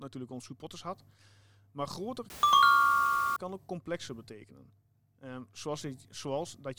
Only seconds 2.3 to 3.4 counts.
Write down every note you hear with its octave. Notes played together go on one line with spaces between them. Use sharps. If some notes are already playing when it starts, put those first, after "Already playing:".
D6
C#6
F6